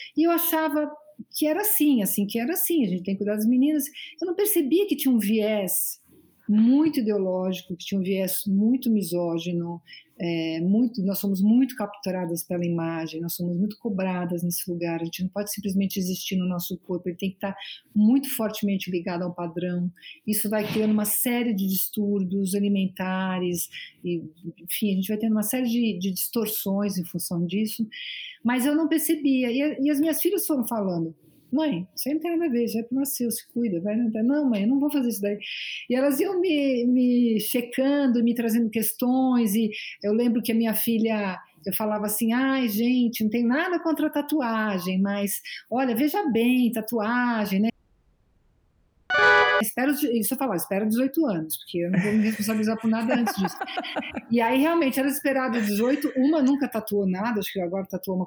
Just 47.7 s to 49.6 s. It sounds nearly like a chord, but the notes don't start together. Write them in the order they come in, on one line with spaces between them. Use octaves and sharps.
F#5 D5 G#4 B4